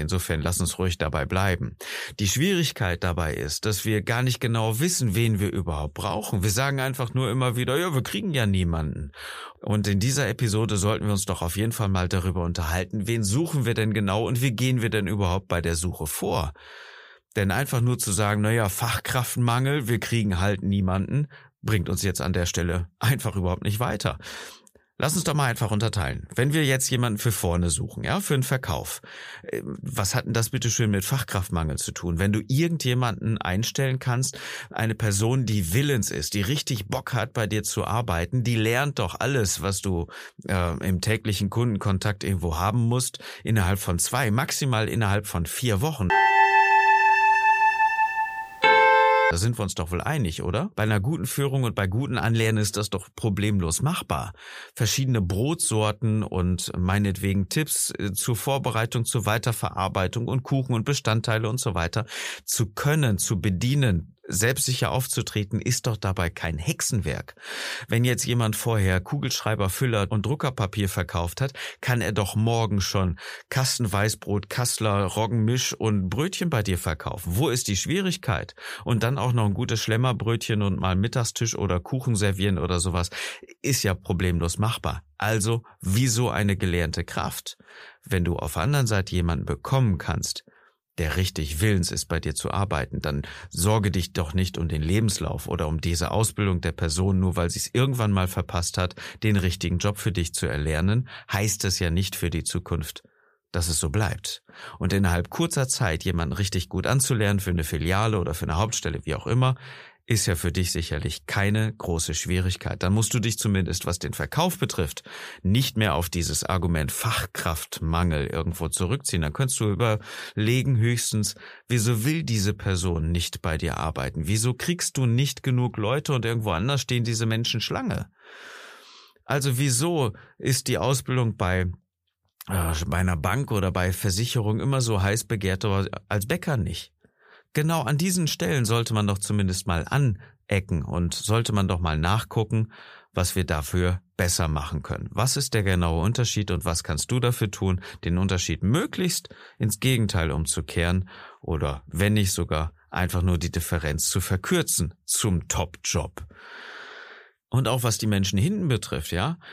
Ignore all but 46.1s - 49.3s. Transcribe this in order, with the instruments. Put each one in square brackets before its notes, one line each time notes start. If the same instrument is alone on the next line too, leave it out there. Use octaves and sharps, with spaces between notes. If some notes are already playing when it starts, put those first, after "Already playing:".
Already playing: [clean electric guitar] G4 [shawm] A5
[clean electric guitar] A4 [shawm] C5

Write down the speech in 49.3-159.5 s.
Da sind wir uns doch wohl einig, oder? Bei einer guten Führung und bei guten Anlernen ist das doch problemlos machbar. Verschiedene Brotsorten und meinetwegen Tipps äh, zur Vorbereitung, zur Weiterverarbeitung und Kuchen und Bestandteile und so weiter zu können, zu bedienen, selbstsicher aufzutreten, ist doch dabei kein Hexenwerk. Wenn jetzt jemand vorher Kugelschreiber, Füller und Druckerpapier verkauft hat, kann er doch morgen schon Kastenweißbrot, Kassler, Roggenmisch und Brötchen bei dir verkaufen. Wo ist die Schwierigkeit? Und dann auch noch ein gutes Schlemmerbrötchen und mal Mittagstisch oder Kuchen servieren oder sowas, ist ja problemlos machbar. Also, wieso eine gelernte Kraft? Wenn du auf der anderen Seite jemanden bekommen kannst, der richtig willens ist, bei dir zu arbeiten, dann sorge dich doch nicht um den Lebenslauf oder um diese Ausbildung der Person, nur weil sie es irgendwann mal verpasst hat, den richtigen Job für dich zu erlernen, heißt es ja nicht für die Zukunft, dass es so bleibt. Und innerhalb kurzer Zeit jemanden richtig gut anzulernen für eine Filiale oder für eine Hauptstelle, wie auch immer, ist ja für dich sicherlich keine große Schwierigkeit. Dann musst du dich zumindest, was den Verkauf betrifft, nicht mehr auf dieses Argument Fachkraftmangel irgendwo zurückziehen. Dann könntest du überlegen höchstens, wieso will diese Person nicht bei dir arbeiten? Wieso kriegst du nicht genug Leute und irgendwo anders stehen diese Menschen Schlange? Also wieso ist die Ausbildung bei äh, bei einer Bank oder bei Versicherung immer so heiß begehrt, aber als Bäcker nicht? Genau an diesen Stellen sollte man doch zumindest mal anecken und sollte man doch mal nachgucken, was wir dafür besser machen können. Was ist der genaue Unterschied und was kannst du dafür tun, den Unterschied möglichst ins Gegenteil umzukehren oder wenn nicht sogar einfach nur die Differenz zu verkürzen zum Top-Job. Und auch was die Menschen hinten betrifft, ja,